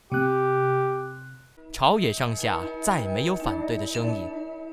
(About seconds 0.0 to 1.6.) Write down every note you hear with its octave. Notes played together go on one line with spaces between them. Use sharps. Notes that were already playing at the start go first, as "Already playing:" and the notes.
C3 G4 F#6